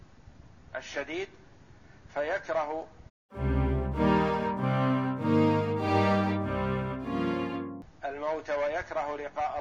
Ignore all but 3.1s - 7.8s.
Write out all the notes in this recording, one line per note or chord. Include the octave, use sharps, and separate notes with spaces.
C#2 C3 G3
G2 D#3 G3 A#3 D#4
C3 G3 C4
G#2 D#3 A#3 D#4
G2 G3 A#3 D#4 G4
C2 C3 G3 C4
G2 F3 A#3 C#4 F4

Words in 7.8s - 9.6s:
الموت ويكره لقاء